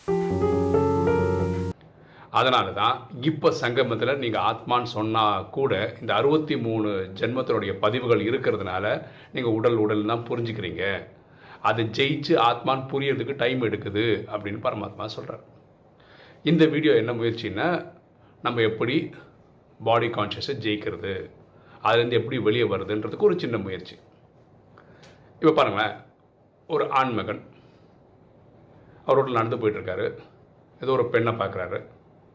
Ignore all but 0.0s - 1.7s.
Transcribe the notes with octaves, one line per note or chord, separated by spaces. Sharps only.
F3 G4
F#2
G#4
F#2
C#3 A4
F3
A#4
F#2
F3 A#4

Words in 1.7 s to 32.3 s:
அதனால தான் இப்போ சங்கமத்தில் நீங்கள் ஆத்மான்னு சொன்னால் கூட இந்த அறுபத்தி மூணு ஜென்மத்தினுடைய பதிவுகள் இருக்கிறதுனால நீங்கள் உடல் உடல் தான் புரிஞ்சுக்கிறீங்க. அதை ஜெயிச்சு ஆத்மான்னு புரியறதுக்கு டைம் எடுக்குது அப்படின்னு பரமாத்மா சொல்கிறார் இந்த வீடியோ என்ன முயற்சின்னா நம்ம எப்படி பாடி கான்ஷியஸை ஜெயிக்கிறது? அதுலேருந்து எப்படி வெளியே வருதுன்றதுக்கு ஒரு சின்ன முயற்சி. இப்போ பாருங்களேன் ஒரு ஆண்மகன் அவரோட நடந்து போயிட்டுருக்காரு. ஏதோ ஒரு பெண்ணை பார்க்குறாரு.